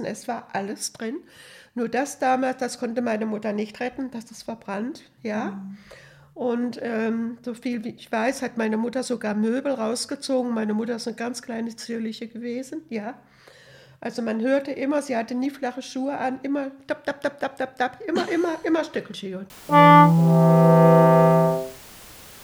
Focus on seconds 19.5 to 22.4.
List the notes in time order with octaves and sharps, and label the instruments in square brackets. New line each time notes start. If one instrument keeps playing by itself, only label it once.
[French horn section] E3 [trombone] D4
[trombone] C3